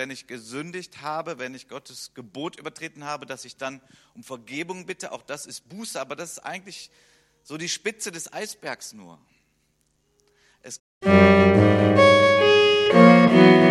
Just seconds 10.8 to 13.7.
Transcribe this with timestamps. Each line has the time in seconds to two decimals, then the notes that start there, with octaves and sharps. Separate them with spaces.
11.05 F#2 G3
11.56 G#2 G3
11.98 C#5
12.39 G#4
12.91 F3 A#3 C#5
13.31 E3 F#3 B3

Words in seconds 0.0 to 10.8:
wenn ich gesündigt habe, wenn ich Gottes Gebot übertreten habe, dass ich dann um Vergebung bitte, auch das ist Buße, aber das ist eigentlich so die Spitze des Eisbergs nur. Es